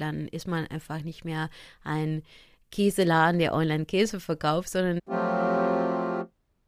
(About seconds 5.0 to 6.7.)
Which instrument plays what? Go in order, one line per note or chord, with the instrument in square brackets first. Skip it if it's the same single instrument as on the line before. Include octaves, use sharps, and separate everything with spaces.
[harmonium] F3 F#3 A3 C4 F4 G4